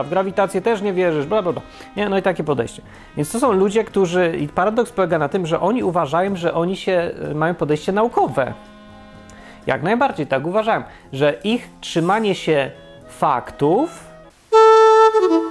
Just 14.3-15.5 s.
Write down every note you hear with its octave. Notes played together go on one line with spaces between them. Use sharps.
A4
A4
F#4
E4